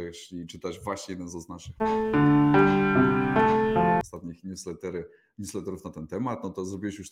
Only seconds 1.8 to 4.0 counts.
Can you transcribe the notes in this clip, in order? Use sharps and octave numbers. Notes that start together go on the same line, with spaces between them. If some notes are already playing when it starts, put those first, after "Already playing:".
Already playing: A3
D3
G3
C3
A3
F3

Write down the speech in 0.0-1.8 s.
jeśli czytasz właśnie jeden z naszych